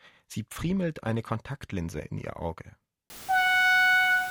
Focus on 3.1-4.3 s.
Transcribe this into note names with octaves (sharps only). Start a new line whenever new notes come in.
F#5